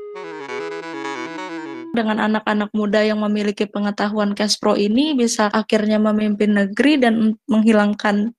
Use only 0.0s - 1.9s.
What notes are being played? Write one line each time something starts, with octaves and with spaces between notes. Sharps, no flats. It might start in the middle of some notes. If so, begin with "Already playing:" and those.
Already playing: G#4
F#3
E3
D#3
C#3
B2 G#4
E3
E3
E3 E4
C#3
C#3
B2 E4
E3
D#4
F#3
E3 E4
D#3
C#3
B2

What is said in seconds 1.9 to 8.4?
dengan anak-anak muda yang memiliki pengetahuan cash pro ini bisa akhirnya memimpin negeri dan menghilangkan